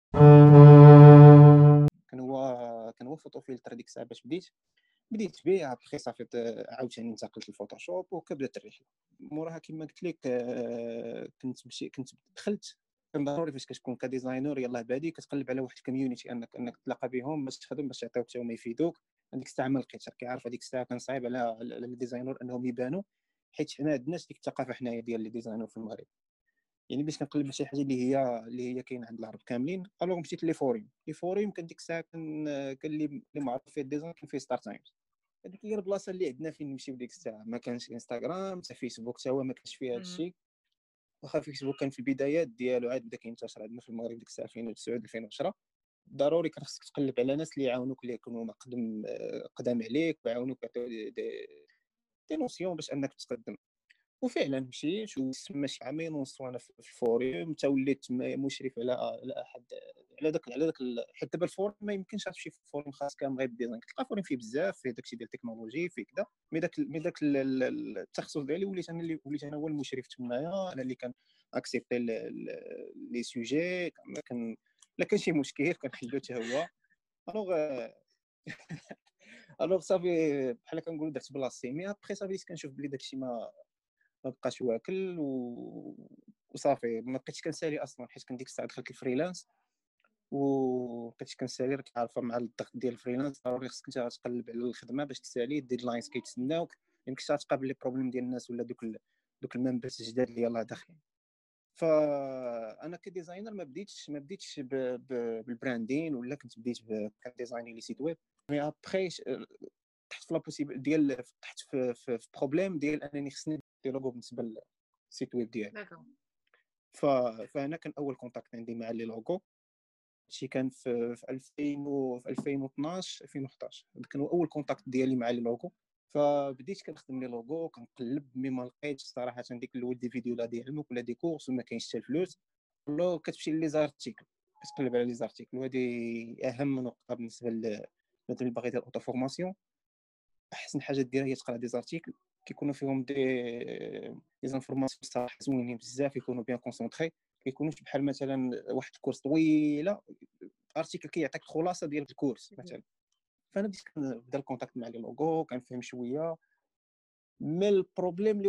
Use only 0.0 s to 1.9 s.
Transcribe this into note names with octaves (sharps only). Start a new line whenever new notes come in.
D3
D3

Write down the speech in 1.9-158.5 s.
كان هو كان هو PhotoFiltre ديك الساعة باش بديت. بديت به ابخي صافي عاوتاني انتقلت لل Photoshop وكبدات الرحلة. موراها كما قلت لك آه، كنت بشي كنت دخلت كان ضروري فاش كتكون ك designer يلاه بادي كتقلب على واحد ال community أنك أنك تلاقى بهم باش تخدم باش يعطيوك حتى هما يفيدوك. هذيك الساعة ما لقيتش كيعرف هذيك الساعة كان صعيب على ال designer أنهم يبانوا حيت حنا عندناش ديك الثقافة حنايا ديال les designers في المغرب. يعني باش كنقلب شي حاجة اللي هي اللي هي كاينة عند العرب كاملين alors مشيت les forums. les forums كان ديك الساعة كان كان اللي معروف فيه ال design كان فيه StarTimes هذيك هي البلاصة اللي عندنا فين نمشيو ديك الساعة. ما كانش انستغرام حتى فيسبوك حتى هو ما كانش فيه هذا الشيء. واخا فيسبوك كان في البدايات ديالو عاد بدا كينتشر عندنا في المغرب ديك الساعة 2009 2010 ضروري كان خصك تقلب على ناس اللي يعاونوك اللي يكونوا مقدم قدام عليك ويعاونوك يعطيو des, des, des notions باش أنك تقدم. وفعلا مشيت وسما شي عامين ونص وأنا في ال forum حتى وليت مشرف على على واحد على ذاك على ذاك حيت دابا ال forum ما يمكنش تمشي في forum خاص كامل غير design كتلقى forum فيه بزاف فيه داكشي ديال التكنولوجي فيه كذا مي داك مي داك التخصص ديالي وليت أنا اللي وليت أنا هو المشرف تمايا أنا اللي كان accepter les sujets كان لا كان شي مشكل كنحلو حتى هو. alors alors صافي بحال كنقولوا درت بلاصتي mais après صافي كنشوف بلي داكشي ما ما بقاش واكل و... وصافي. ما بقيتش كنسالي أصلا حيت كان ديك الساعة دخلت ال freelance. و بقيتش كنسالي راك عارفة مع الضغط ديال ال freelance. ضروري خصك أنت تقلب على الخدمة باش تسالي ال deadlines كيتسناوك. يمكنش تقابل les problèmes ديال الناس ولا دوك دوك ال members الجداد اللي يلاه داخلين. فانا ك designer ما بديتش ما بديتش بال branding ولا كنت بديت ك designer les sites web mais après طحت في la possible ديال طحت في, في, في problème ديال أنني خصني ندير لوغو بالنسبة لل site web ديالي. فهنا كان أول contact عندي مع les logos. شي كان في, في 2000 في 2012 2011 هذا كان أول contact ديالي مع les logos. فبديت كنخدم les logos كنقلب mais ما لقيتش صراحة ديك الأول des vidéos لا ديالهم ولا des courses وما كاينش حتى الفلوس. ولا كتمشي les articles. كتقلب على les articles. وهذه أهم نقطة بالنسبة ل مثلا باغي دير auto-formation أحسن حاجة ديرها هي تقرا des articles. كيكونوا فيهم des des informations صراحة زوينين بزاف يكونوا bien concentrés كيكونوش بحال مثلا واحد ال course طويلة article كيعطيك الخلاصه ديال ال course مثلا. فأنا بديت كنبدا ال contact مع les logos كنفهم شوية. mais ال problème اللي